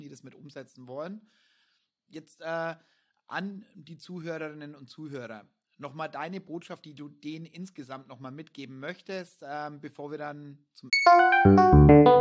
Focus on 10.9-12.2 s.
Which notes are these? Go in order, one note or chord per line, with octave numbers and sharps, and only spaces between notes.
C#7
F4
F#5
G5
G2
F#4
D2
D3
B3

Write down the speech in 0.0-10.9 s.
die das mit umsetzen wollen. Jetzt äh, an die Zuhörerinnen und Zuhörer. Nochmal deine Botschaft, die du denen insgesamt nochmal mitgeben möchtest, ähm, bevor wir dann zum